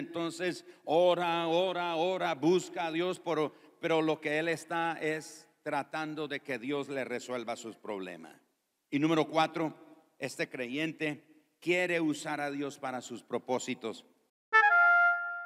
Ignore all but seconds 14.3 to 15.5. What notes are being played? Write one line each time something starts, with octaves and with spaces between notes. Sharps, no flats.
A4
G#5
F5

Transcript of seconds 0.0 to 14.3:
Entonces ora, ora, ora, busca a Dios, pero, pero lo que él está es tratando de que Dios le resuelva sus problemas. Y número cuatro, este creyente quiere usar a Dios para sus propósitos